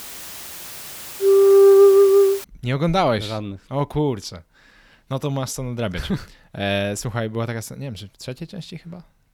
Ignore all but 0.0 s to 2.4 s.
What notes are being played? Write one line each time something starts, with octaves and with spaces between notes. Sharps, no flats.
G4